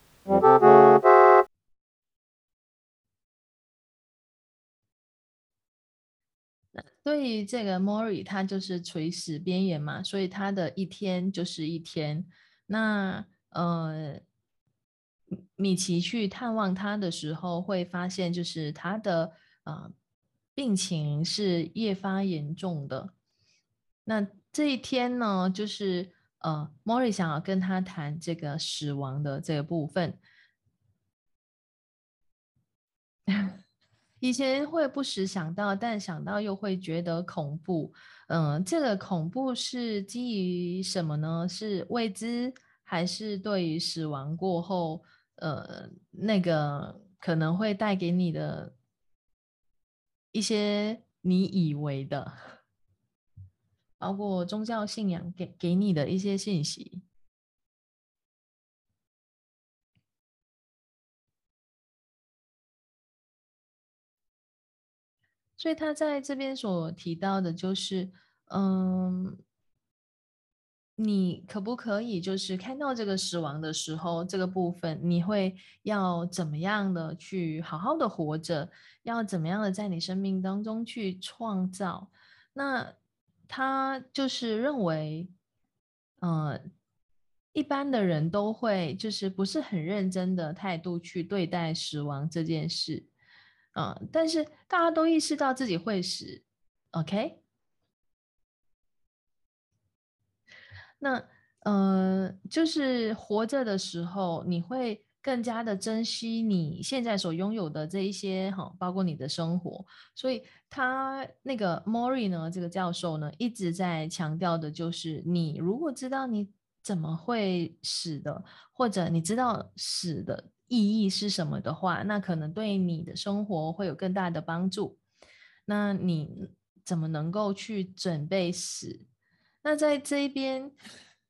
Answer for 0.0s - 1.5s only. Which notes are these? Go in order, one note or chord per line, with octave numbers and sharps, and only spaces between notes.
F2 G3
C3 G4 A4
C#3 A3 F#4 G#4
F#4 G#4 C5 E5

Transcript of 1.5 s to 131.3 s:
对于这个 Mori，他就是垂死边缘嘛，所以他的一天就是一天。那呃，米奇去探望他的时候，会发现就是他的呃病情是越发严重的。那这一天呢，就是呃，Mori 想要跟他谈这个死亡的这个部分。以前会不时想到，但想到又会觉得恐怖。嗯，这个恐怖是基于什么呢？是未知，还是对于死亡过后，呃，那个可能会带给你的一些你以为的，包括宗教信仰给给你的一些信息？所以他在这边所提到的，就是，嗯，你可不可以就是看到这个死亡的时候，这个部分你会要怎么样的去好好的活着，要怎么样的在你生命当中去创造？那他就是认为，嗯，一般的人都会就是不是很认真的态度去对待死亡这件事。嗯，但是大家都意识到自己会死，OK？那呃，就是活着的时候，你会更加的珍惜你现在所拥有的这一些哈，包括你的生活。所以他那个 Mori 呢，这个教授呢，一直在强调的就是，你如果知道你 怎么会死的，或者你知道死的。意义是什么的话，那可能对你的生活会有更大的帮助。那你怎么能够去准备死？那在这一边，